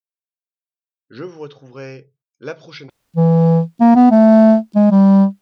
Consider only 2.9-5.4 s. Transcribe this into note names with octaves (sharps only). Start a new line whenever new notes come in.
E3
A#3
B3
A3
G#3
G3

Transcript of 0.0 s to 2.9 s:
Je vous retrouverai la prochaine